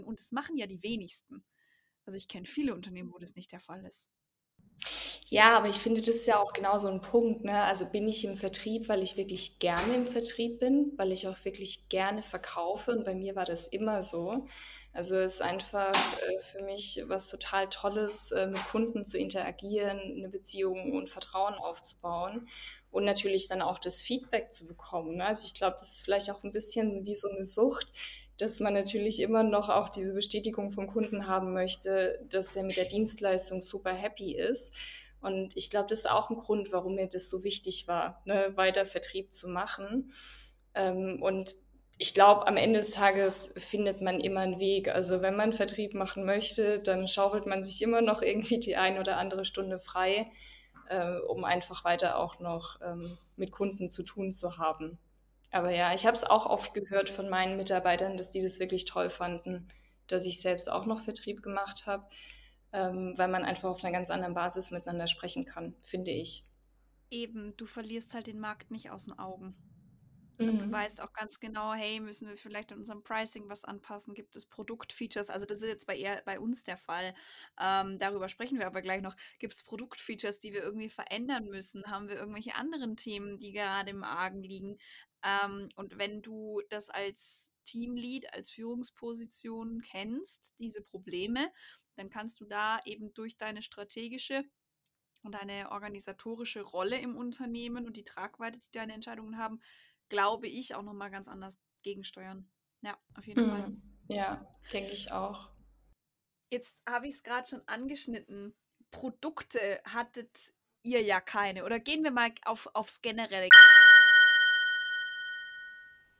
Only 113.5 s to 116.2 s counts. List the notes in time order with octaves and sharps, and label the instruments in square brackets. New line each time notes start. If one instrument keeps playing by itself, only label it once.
[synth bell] F#6 A#6 G7